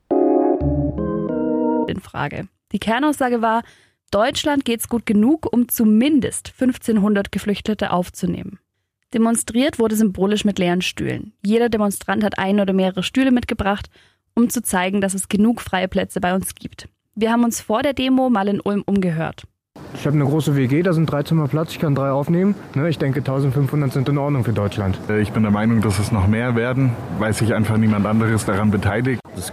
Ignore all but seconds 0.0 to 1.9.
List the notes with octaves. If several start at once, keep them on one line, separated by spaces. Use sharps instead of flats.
C#4 D#4 F4 F#4 G#4
D2 C#3 D4
E3 G#3 C5
B3 D#4 A#4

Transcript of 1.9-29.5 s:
in Frage. Die Kernaussage war, Deutschland geht's gut genug, um zumindest 1500 Geflüchtete aufzunehmen. Demonstriert wurde symbolisch mit leeren Stühlen. Jeder Demonstrant hat ein oder mehrere Stühle mitgebracht, um zu zeigen, dass es genug freie Plätze bei uns gibt. Wir haben uns vor der Demo mal in Ulm umgehört. Ich habe eine große WG, da sind drei Zimmer Platz, ich kann drei aufnehmen. Ne, ich denke, 1500 sind in Ordnung für Deutschland. Äh, ich bin der Meinung, dass es noch mehr werden, weil sich einfach niemand anderes daran beteiligt. Es